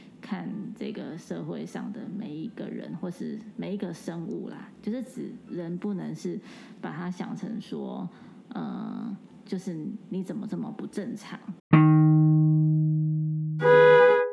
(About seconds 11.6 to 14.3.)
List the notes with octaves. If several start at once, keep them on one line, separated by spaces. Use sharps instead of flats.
D#3
G#4 B4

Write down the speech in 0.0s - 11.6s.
看这个社会上的每一个人，或是每一个生物啦，就是指人不能是把它想成说，呃，就是你怎么这么不正常？